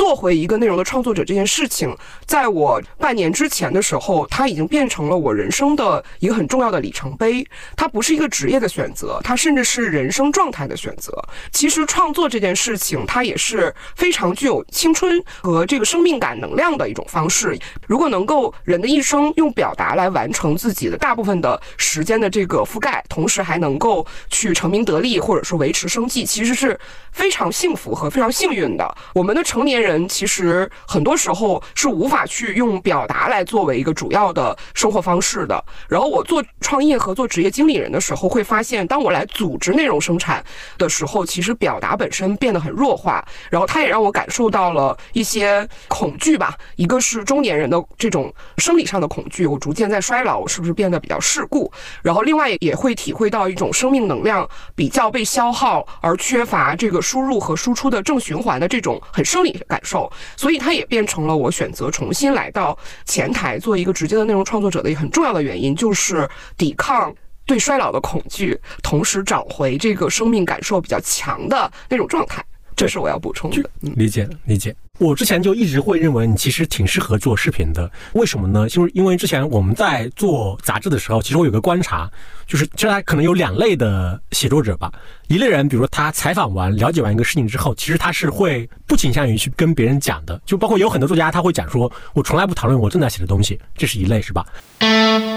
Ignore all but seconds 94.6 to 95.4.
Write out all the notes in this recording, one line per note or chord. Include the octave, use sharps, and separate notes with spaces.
A3